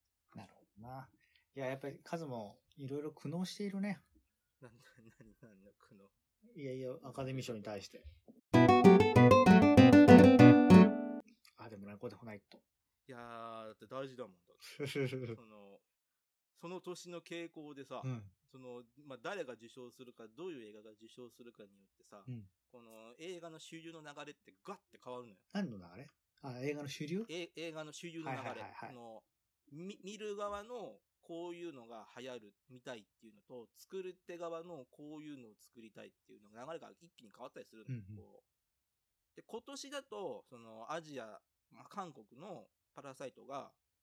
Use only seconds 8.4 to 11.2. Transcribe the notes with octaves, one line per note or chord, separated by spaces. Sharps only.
B2 E4
F#4
F#3 A3 G4
A4
B2 B4
C5
F#3 A3 F#4
D4
B2 C4
D4
F#3 A3 B3
D4
C4
B2 D4
F#3 A3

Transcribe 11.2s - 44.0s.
あ、でもない、こうでもないと。いやー、だって大事だもんだって。その、その年の傾向でさ、うん。その、まあ、誰が受賞するか、どういう映画が受賞するかによってさ、うん。この映画の主流の流れってガッて変わるのよ。何の流れ？あ、映画の主流？え映画の主流の流れ。はいはいはいはいそのみ見る側のこういうのが流行る、見たいっていうのと、作る手側のこういうのを作りたいっていうのが流れが一気に変わったりするのよ、うんうんこうで、今年だと、そのアジア、まあ、韓国のパラサイトが、